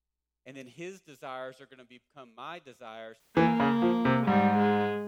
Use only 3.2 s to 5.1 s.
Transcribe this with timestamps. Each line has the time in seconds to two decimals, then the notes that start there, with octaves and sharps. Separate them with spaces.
3.37 E3 A#3
3.60 C#3
3.82 F3
4.05 C3
4.27 G#2 G3
4.57 G#3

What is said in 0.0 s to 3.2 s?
And then His desires are going to become my desires.